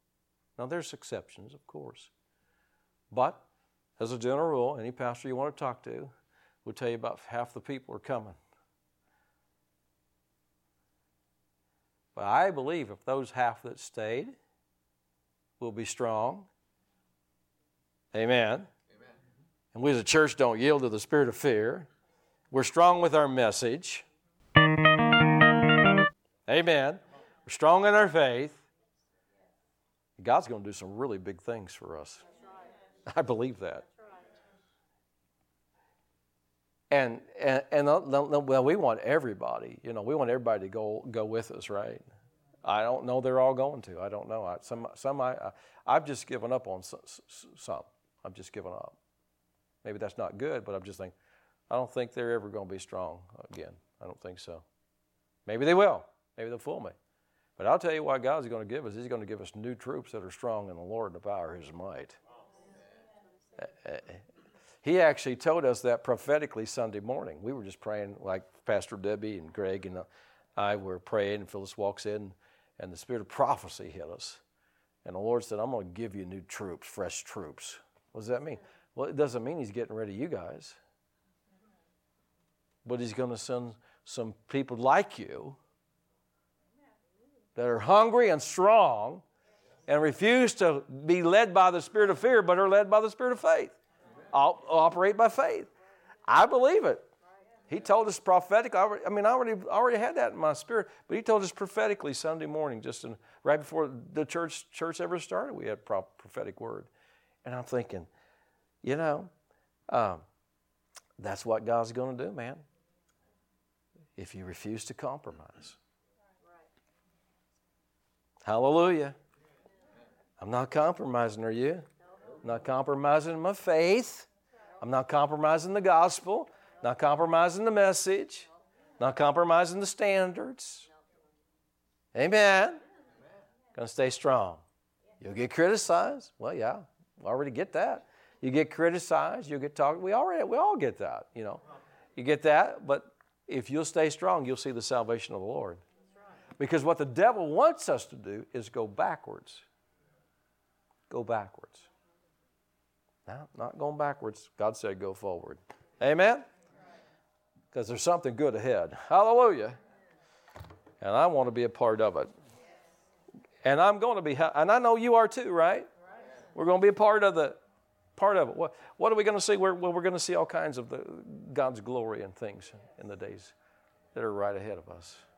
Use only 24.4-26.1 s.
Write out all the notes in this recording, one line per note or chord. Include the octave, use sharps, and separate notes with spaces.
D#3 D5
D#3
D#5
A#3
F5
D#3
A#3 D#5
D#3
F5
D#5
G3 F5
D5